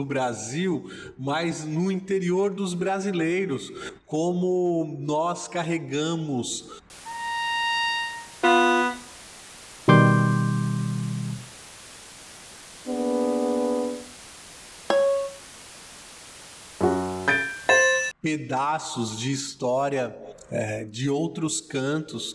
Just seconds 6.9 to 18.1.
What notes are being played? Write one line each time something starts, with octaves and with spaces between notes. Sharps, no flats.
A#5
B3 F4
B2 D#3 G3 C6 D6 G6
A#3 B3 D4 G#4 B4
C#5
F#2 F#4
G6 A6 D7
C5 A6 E7